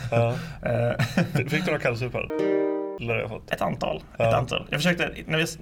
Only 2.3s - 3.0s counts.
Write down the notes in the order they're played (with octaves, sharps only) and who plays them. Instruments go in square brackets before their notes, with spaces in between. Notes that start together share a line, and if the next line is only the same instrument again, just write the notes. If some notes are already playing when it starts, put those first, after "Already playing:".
Already playing: [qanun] D#4 A#4
G3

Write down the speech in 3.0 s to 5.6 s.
Jag? Ett antal. Ett Ja. antal. Jag försökte, när vi,